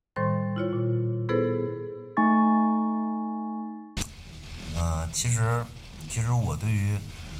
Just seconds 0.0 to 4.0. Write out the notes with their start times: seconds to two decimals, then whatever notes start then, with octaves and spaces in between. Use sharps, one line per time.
0.16 A2 D#3 G3 C5 C6 A6
0.56 E4 F4 C#5
0.73 A#2
1.29 B3 E4 G#4 A4 B4 C5
2.17 A3 D#4 G#5 C#6 A6